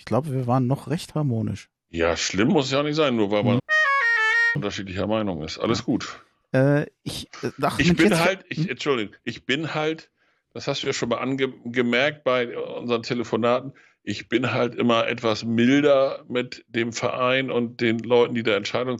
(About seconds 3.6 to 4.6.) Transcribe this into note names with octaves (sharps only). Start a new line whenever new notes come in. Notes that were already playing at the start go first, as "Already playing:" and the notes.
D#5
C#5
A#4
A4
A#4